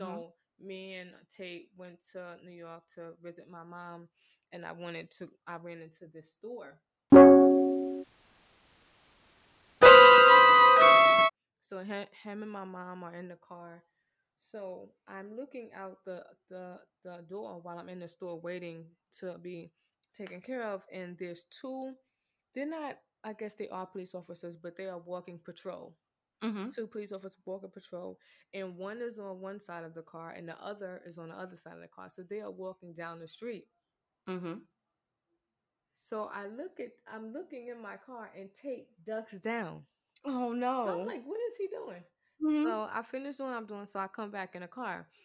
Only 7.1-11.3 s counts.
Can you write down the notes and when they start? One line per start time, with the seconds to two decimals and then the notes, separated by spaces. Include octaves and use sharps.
7.12 C#4 F#4 C#5
9.83 B4 C5 B5 D#6 F6
10.29 B5
10.79 E5 C#6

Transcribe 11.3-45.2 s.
so him, him and my mom are in the car. So I'm looking out the the the door while I'm in the store waiting to be taken care of, and there's two they're not i guess they are police officers but they are walking patrol. Mm-hmm. two police officers walking patrol and one is on one side of the car and the other is on the other side of the car so they are walking down the street. Mm-hmm. so i look at i'm looking in my car and tate ducks down. Oh no so i'm like what is he doing mm-hmm. so i finish doing what i'm doing so i come back in the car